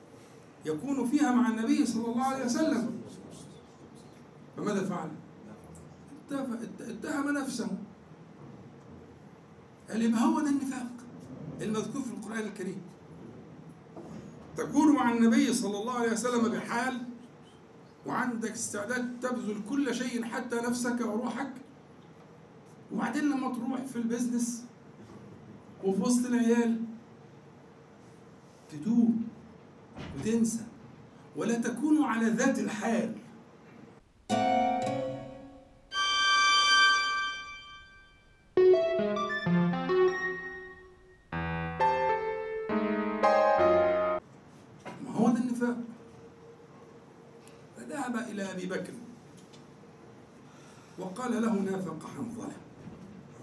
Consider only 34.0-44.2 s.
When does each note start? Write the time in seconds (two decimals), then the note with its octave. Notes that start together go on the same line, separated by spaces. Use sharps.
34.30 A3 A#3 C4 F#5
34.82 C3 C#4
35.93 D6 G6
38.57 F#4
38.73 E5
38.99 G#3
39.16 D6
39.29 A6
39.46 F3
39.73 C4
39.89 F#4
40.08 A#6
41.32 E2
41.79 G4 C5 A5
42.09 A4
42.69 G#3 A3 D#4
43.23 C5 C#5 D#5 G5 G#5 C6
43.58 F#2 F4 D#5